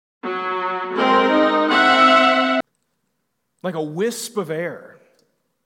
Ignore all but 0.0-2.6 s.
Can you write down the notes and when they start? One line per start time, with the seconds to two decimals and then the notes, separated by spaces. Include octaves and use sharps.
0.24 F#3
0.94 G#3 C4 A#4
1.28 D#4
1.68 C4 E5 F#5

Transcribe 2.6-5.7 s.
like a wisp of air.